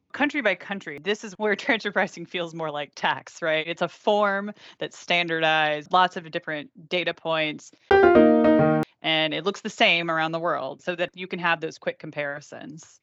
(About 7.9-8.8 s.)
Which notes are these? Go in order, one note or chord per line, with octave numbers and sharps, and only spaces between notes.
G4
F4
A#3 D#4
D#4
D#3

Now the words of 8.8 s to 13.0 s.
and it looks the same around the world so that you can have those quick comparisons.